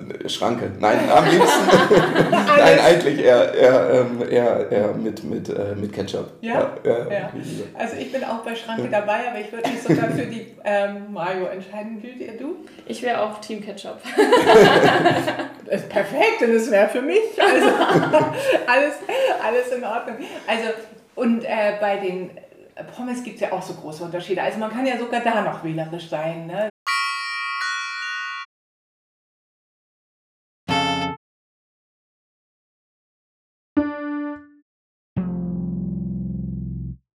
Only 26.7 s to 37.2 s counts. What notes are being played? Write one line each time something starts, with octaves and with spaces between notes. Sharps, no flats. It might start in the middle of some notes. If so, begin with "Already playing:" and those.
C#6 D#6 F6 A#6 B6 D7
C#6 F#6 A#6 B6
F7
F2 C#3 A4
D4
C2 F3 G3 A3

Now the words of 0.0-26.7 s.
Schranke. Nein, am liebsten. Nein, eigentlich eher, eher, ähm, eher, eher mit, mit, äh, mit Ketchup. Ja? Ja, ja? ja? Also ich bin auch bei Schranke dabei, aber ich würde mich sogar für die ähm, Mayo entscheiden. Wie du? Ich wäre auch Team Ketchup. das ist perfekt und es wäre für mich. Also alles, alles in Ordnung. Also und äh, bei den Pommes gibt es ja auch so große Unterschiede. Also man kann ja sogar da noch wählerisch sein, ne?